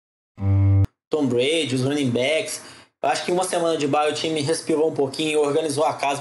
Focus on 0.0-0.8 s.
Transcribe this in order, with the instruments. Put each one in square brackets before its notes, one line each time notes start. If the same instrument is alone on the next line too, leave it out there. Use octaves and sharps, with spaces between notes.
[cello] G2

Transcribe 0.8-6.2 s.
Tom Brady, os running backs. Eu acho que uma semana de bye o time respirou um pouquinho, organizou a casa.